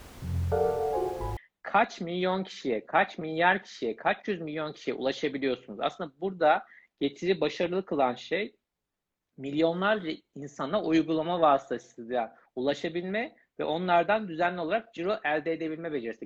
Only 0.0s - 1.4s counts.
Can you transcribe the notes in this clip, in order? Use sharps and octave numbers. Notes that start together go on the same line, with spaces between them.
F2 C3
G4 A4 A#4 D5 F5 F#5
F4 F#4 G#4 C5 G#5
G#1 B5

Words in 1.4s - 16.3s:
Kaç milyon kişiye, kaç milyar kişiye, kaç yüz milyon kişiye ulaşabiliyorsunuz? Aslında burada getiri başarılı kılan şey milyonlarca insana uygulama vasıtasıyla ulaşabilme ve onlardan düzenli olarak ciro elde edebilme becerisi.